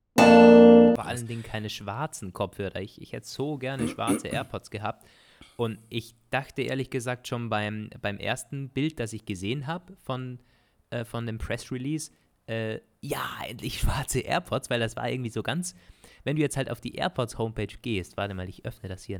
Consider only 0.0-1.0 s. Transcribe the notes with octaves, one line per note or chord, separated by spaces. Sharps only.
F2 A#3 D4 A5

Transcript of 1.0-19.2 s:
Vor allen Dingen keine schwarzen Kopfhörer. Ich, ich hätte so gerne schwarze AirPods gehabt. Und ich dachte ehrlich gesagt schon beim, beim ersten Bild, das ich gesehen habe von, äh, von dem Press Release, äh, ja, endlich schwarze AirPods, weil das war irgendwie so ganz. Wenn du jetzt halt auf die AirPods Homepage gehst, warte mal, ich öffne das hier